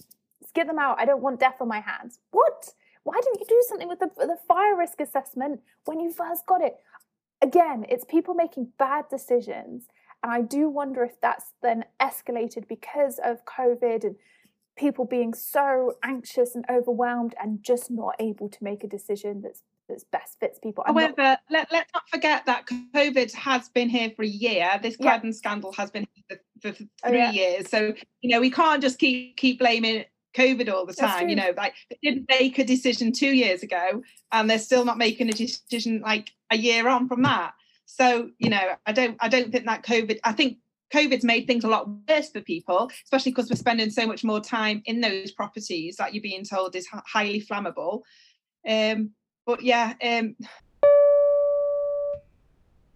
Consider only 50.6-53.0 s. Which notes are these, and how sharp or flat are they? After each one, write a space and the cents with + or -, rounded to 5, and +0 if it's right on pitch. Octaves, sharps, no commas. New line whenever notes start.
D5 -35